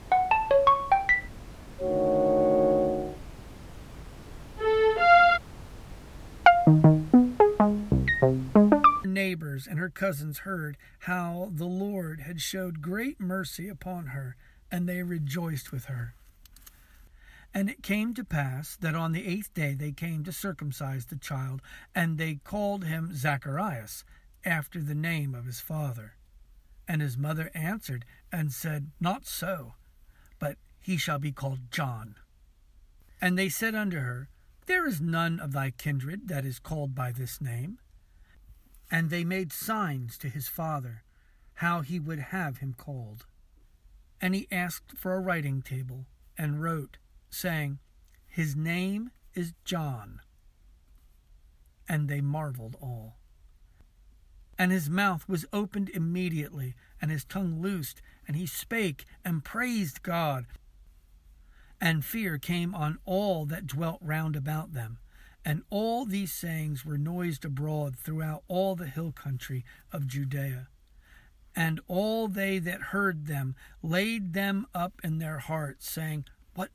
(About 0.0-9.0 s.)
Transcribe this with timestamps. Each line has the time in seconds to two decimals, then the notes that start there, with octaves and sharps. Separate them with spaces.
0.12 F#5
0.31 A5
0.51 C#5
0.67 C#6
0.92 G5
1.09 B6
1.82 D2 D#3 A3 F#4 C#5
4.61 A4
4.99 F5
6.46 F5
6.67 D#3
6.84 D#3
7.14 B3
7.40 G#4
7.60 G#3
7.92 C2
8.08 A#6
8.22 C3
8.55 G#3
8.72 D4
8.84 D6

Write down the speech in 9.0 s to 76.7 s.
neighbors and her cousins heard how the Lord had showed great mercy upon her, and they rejoiced with her. And it came to pass that on the eighth day they came to circumcise the child, and they called him Zacharias, after the name of his father. And his mother answered and said, Not so, but he shall be called John. And they said unto her, There is none of thy kindred that is called by this name. And they made signs to his father how he would have him called. And he asked for a writing table and wrote, saying, His name is John. And they marveled all. And his mouth was opened immediately, and his tongue loosed, and he spake and praised God. And fear came on all that dwelt round about them. And all these sayings were noised abroad throughout all the hill country of Judea. And all they that heard them laid them up in their hearts, saying, What